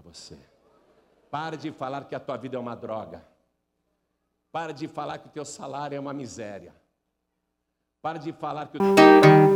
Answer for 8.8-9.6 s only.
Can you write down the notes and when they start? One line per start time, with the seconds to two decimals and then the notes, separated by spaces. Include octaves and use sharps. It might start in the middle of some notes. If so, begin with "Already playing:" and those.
Already playing: G3
8.97 A#3 D#4 G4
9.22 D#3 G3